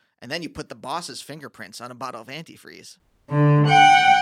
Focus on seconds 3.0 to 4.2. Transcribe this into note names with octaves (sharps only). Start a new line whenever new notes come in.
D3
F#5 G5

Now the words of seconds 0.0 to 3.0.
And then you put the boss's fingerprints on a bottle of antifreeze.